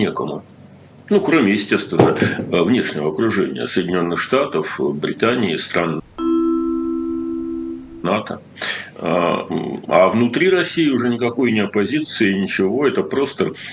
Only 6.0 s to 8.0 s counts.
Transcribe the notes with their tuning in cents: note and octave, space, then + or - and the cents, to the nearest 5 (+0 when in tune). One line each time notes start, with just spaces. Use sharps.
C4 +0 E4 +10